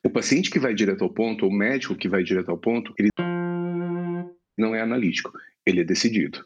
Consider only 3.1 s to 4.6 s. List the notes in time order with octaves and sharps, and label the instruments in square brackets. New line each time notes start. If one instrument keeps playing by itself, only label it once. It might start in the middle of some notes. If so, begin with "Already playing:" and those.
[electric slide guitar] F3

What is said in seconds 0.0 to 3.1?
O paciente que vai direto ao ponto, o médico que vai direto ao ponto, ele